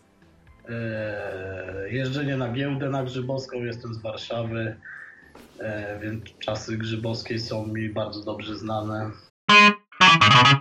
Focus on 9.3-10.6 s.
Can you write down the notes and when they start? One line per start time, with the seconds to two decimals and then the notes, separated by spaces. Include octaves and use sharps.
9.49 G#3
10.01 F#3
10.07 E3
10.21 G#2
10.31 C#3
10.35 B2
10.45 C#3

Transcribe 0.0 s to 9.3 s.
e, jeżdżenie na giełdę na Grzybowską, jestem z Warszawy, e, więc czasy grzybowskiej są mi bardzo dobrze znane.